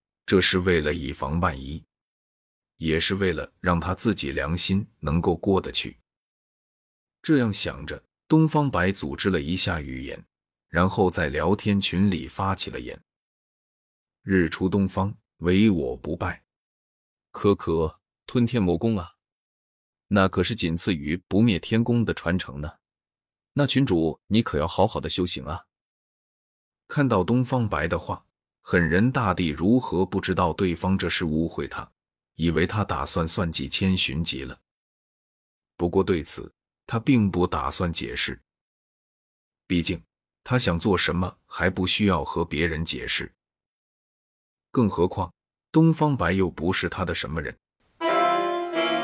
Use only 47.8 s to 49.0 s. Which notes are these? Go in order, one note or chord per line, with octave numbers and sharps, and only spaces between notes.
E4
E3 G3 C4 F4
E3 A#3 C#4 E4
F4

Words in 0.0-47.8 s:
这是为了以防万一，也是为了让他自己良心能够过得去。这样想着，东方白组织了一下语言，然后在聊天群里发起了言：“日出东方。”唯我不败，可可吞天魔功啊，那可是仅次于不灭天功的传承呢。那群主你可要好好的修行啊！看到东方白的话，狠人大帝如何不知道对方这是误会他，以为他打算算计千寻疾了。不过对此他并不打算解释，毕竟他想做什么还不需要和别人解释。更何况，东方白又不是他的什么人，